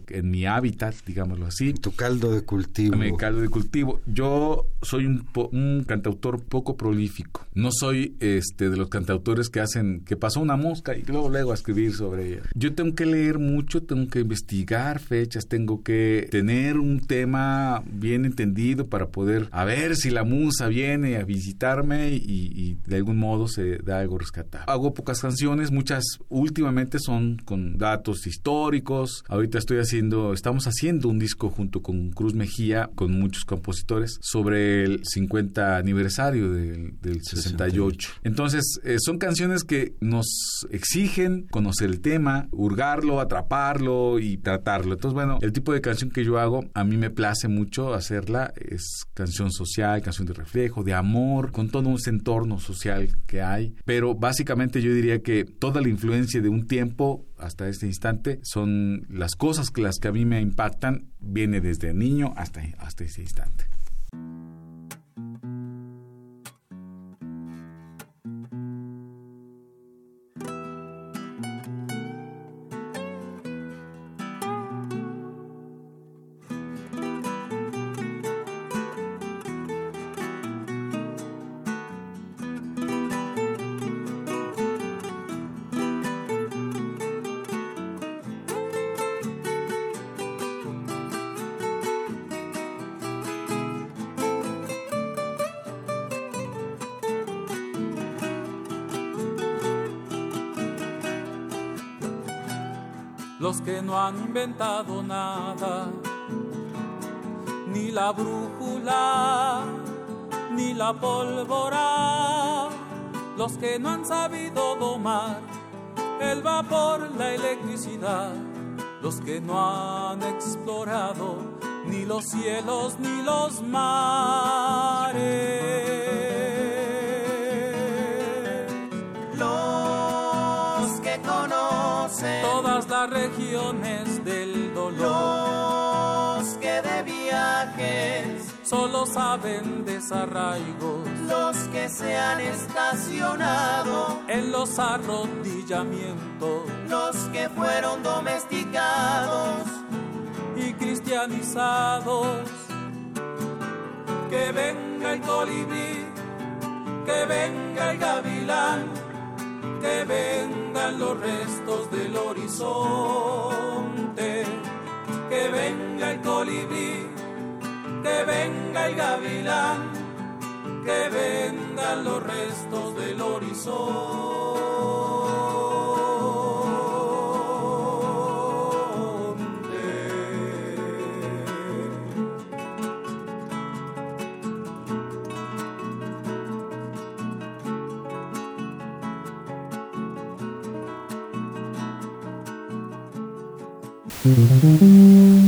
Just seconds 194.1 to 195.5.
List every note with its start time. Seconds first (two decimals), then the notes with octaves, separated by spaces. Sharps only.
194.25 C3
194.37 A#2
194.49 C3
194.62 D#3
194.81 G3